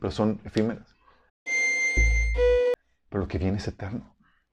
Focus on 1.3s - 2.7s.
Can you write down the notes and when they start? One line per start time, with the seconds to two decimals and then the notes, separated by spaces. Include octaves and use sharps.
1.48 C7
1.97 A1
2.36 B4